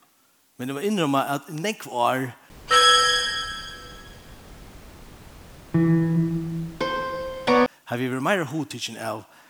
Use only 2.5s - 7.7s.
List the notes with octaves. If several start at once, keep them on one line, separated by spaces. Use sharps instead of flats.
B4 E6 G6 G#6 A#6
E3
C5
B3 C#5 D5 A#5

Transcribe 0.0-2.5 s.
Men jeg var innrømme at nekv år